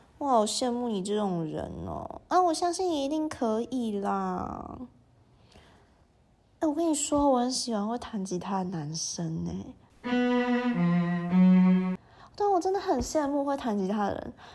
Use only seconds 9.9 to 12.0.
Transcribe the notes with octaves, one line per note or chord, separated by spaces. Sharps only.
B3
F3
F#3